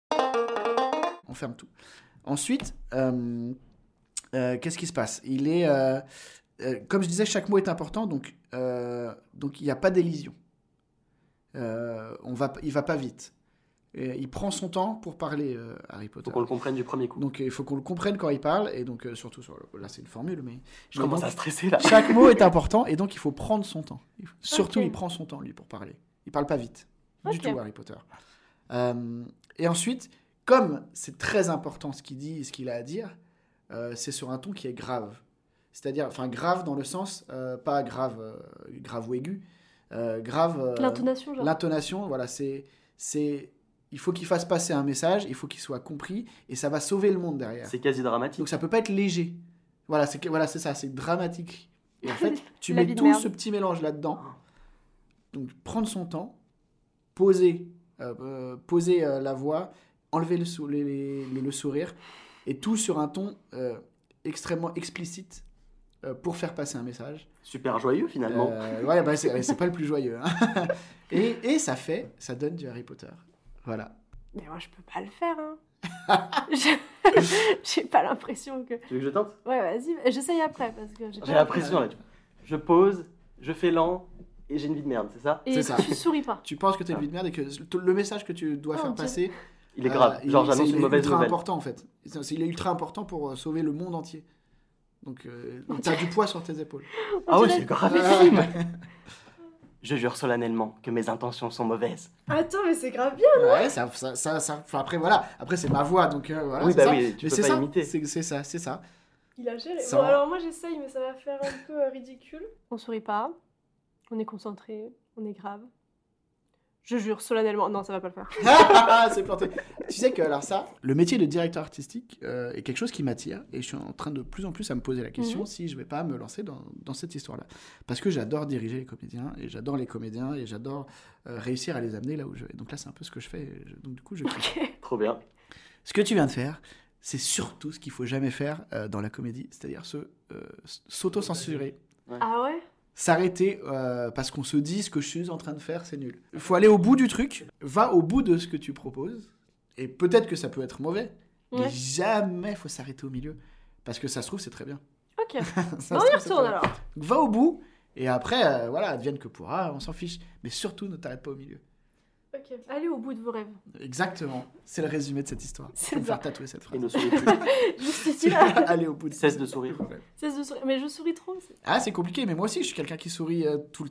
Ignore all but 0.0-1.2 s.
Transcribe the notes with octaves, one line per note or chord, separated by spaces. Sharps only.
D#4
C4
A#3
A#3
G#3
A#3
C4
D#4
F4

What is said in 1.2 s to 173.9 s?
on ferme tout. Ensuite, euh, euh, qu'est-ce qui se passe? Il est, euh, comme je disais, chaque mot est important, donc donc il n'y a pas d'élision. On va, il va pas vite. Et il prend son temps pour parler euh, Harry Potter. Faut qu'on le comprenne du premier coup. Donc euh, il faut qu'on le comprenne quand il parle, et donc euh, surtout sur le- là c'est une formule, mais Je commence donc, à stresser là. chaque mot est important, et donc il faut prendre son temps. Il faut- Surtout il prend son temps lui pour parler. Il parle pas vite du Ok. tout Harry Potter. Euh, et ensuite, comme c'est très important ce qu'il dit et ce qu'il a à dire, euh, c'est sur un ton qui est grave. C'est-à-dire, enfin grave dans le sens, euh, pas grave, euh, grave ou aigu, euh, grave. euh, L'intonation genre. L'intonation, voilà, c'est, c'est, il faut qu'il fasse passer un message, il faut qu'il soit compris, et ça va sauver le monde derrière. C'est quasi dramatique. Donc ça peut pas être léger. Voilà, c'est voilà, c'est ça, c'est dramatique. Et en fait, tu mets tout merde. ce petit mélange là-dedans. Donc prendre son temps, poser, euh, euh, poser euh, la voix, enlever le, sou- les- les- le- le sourire, et tout sur un ton euh, extrêmement explicite euh, pour faire passer un message. Super joyeux finalement. Euh, ouais, bah, c'est c'est pas le plus joyeux. hein. et, et ça fait, ça donne du Harry Potter. Voilà. Mais moi je peux pas le faire. Hein. J'ai pas l'impression que. Tu veux que je tente? Ouais vas-y, j'essaye après parce que j'ai l'impression là. tu- Je pose, je fais lent et j'ai une vie de merde, c'est ça? Et C'est ça. tu souris pas. Tu penses que t'es une vie de merde et que le message que tu dois Oh, faire passer, Il est Euh, grave. il- Genre j'annonce il une est mauvaise ultra nouvelle. important en fait. Il est ultra important pour euh, sauver le monde entier. Donc, euh, t'as du poids sur tes épaules. Ah ouais, c'est gravissime. Je jure solennellement que mes intentions sont mauvaises. Attends, mais c'est grave bien. ouais, ça, ça, ça, ça- enfin, après voilà, après c'est ma voix, donc euh, voilà. Oui, c'est bah ça. oui, tu Mais peux c'est pas ça, imiter. C'est c'est ça, c'est ça. Il a géré. Ça Bon, va. alors moi j'essaye, mais ça va faire un peu euh, ridicule. On sourit pas. On est concentré. On est grave. Je jure solennellement. Non, ça va pas le faire. c'est planté. Tu sais que alors ça, le métier de directeur artistique euh, est quelque chose qui m'attire et je suis en train de plus en plus à me poser la question Mhm. si je vais pas me lancer dans, dans cette histoire-là. Parce que j'adore diriger les comédiens et j'adore les comédiens et j'adore euh, réussir à les amener là où je vais. Donc là, c'est un peu ce que je fais. je- donc du coup, je kiffe. Trop bien. Ce que tu viens de faire, c'est surtout ce qu'il faut jamais faire euh, dans la comédie, c'est-à-dire se euh, s'auto-censurer. Ah ouais? S'arrêter euh, parce qu'on se dit ce que je suis en train de faire, c'est nul. Il faut aller au bout du truc, va au bout de ce que tu proposes, et peut-être que ça peut être mauvais, mais jamais faut s'arrêter au milieu. Parce que ça se trouve, c'est très bien. Ok. Ça on y retourne alors. Donc, va au bout, et après, euh, voilà, advienne que pourra, on s'en fiche. Mais surtout, ne t'arrête pas au milieu. Ok. Allez au bout de vos rêves. Exactement. C'est le résumé de cette histoire. C'est Je vais me ça. faire tatouer cette Et phrase. ne souris plus. Juste ici là. Allez au bout de Cesse de sourire. Cesse de sourire. Mais je souris trop. c'est- Ah, c'est compliqué, mais moi aussi, je suis quelqu'un qui sourit euh, tout le